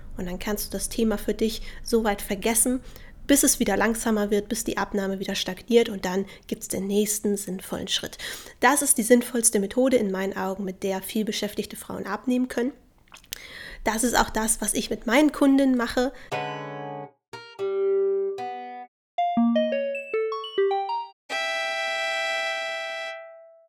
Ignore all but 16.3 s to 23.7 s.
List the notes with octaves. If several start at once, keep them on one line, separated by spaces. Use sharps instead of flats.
D3 G#3 C#4 B4
A#4
G3
B3
F5
A#3
D#5
C#5
E7
A4
C#6
F#7
G4
G5
A#5
E5 G5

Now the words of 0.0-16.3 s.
Und dann kannst du das Thema für dich so weit vergessen, bis es wieder langsamer wird, bis die Abnahme wieder stagniert und dann gibt es den nächsten sinnvollen Schritt. Das ist die sinnvollste Methode in meinen Augen, mit der viel beschäftigte Frauen abnehmen können. Das ist auch das, was ich mit meinen Kunden mache,